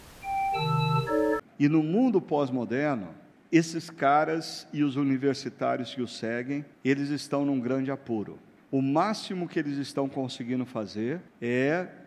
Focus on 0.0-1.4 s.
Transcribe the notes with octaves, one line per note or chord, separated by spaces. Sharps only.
G5
C3 D#3 A5 E6
D#4 A4 C#5 D5